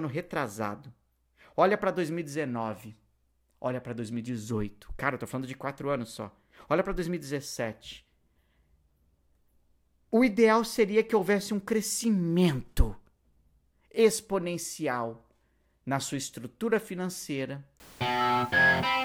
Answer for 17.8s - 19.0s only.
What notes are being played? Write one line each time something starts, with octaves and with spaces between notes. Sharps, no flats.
B2
E6
F2 C3 G#6
C4 B5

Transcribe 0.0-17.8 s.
ano retrasado. Olha para 2019. Olha para 2018. Cara, eu tô falando de quatro anos só. Olha para 2017. O ideal seria que houvesse um crescimento exponencial na sua estrutura financeira,